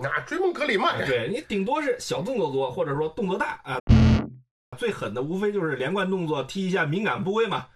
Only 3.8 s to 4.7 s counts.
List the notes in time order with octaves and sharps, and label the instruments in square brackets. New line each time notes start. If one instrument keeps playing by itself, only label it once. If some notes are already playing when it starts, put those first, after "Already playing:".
[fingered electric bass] F#1 E2 B2 A3